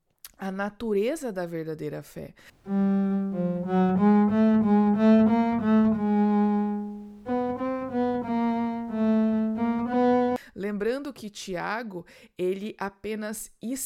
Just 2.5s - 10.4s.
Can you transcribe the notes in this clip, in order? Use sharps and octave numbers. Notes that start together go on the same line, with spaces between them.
G3
F3
F#3
G#3
A3
G#3
A3
A#3
A3
G#3
B3
C4
B3
A#3
A3
A#3
B3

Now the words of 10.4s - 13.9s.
Lembrando que Tiago, ele apenas